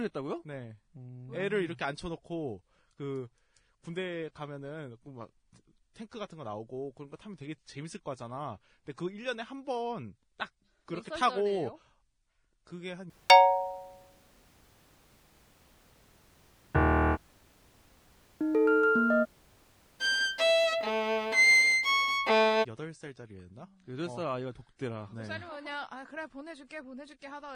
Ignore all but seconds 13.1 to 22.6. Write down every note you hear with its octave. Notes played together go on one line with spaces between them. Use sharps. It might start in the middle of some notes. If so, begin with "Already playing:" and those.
C#5 F#5 A#5
D#1
D#4
A4
F6
F6
A#3
D#5
G6
E5
A3
C7
C#6
A3